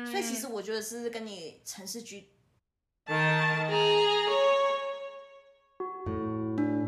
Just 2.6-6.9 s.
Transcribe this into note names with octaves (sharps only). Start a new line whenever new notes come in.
D#3 A5
G#4 A#5
C#5
F#4
A2
D4